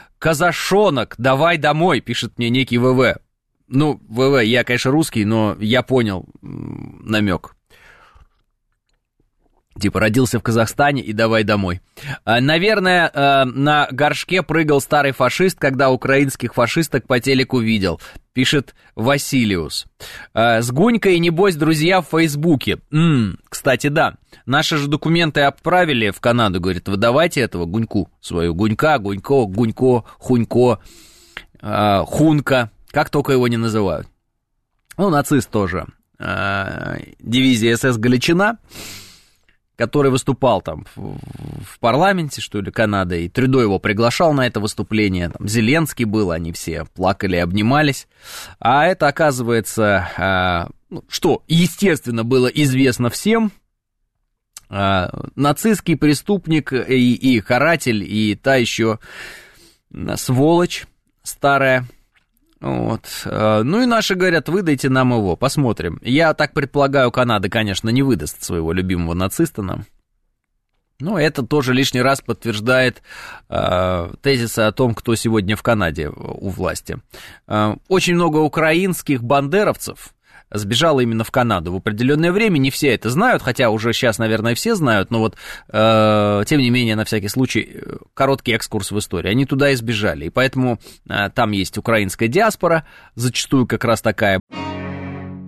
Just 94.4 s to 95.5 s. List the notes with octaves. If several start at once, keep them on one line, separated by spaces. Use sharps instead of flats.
F#2 C#3 F#3 D#4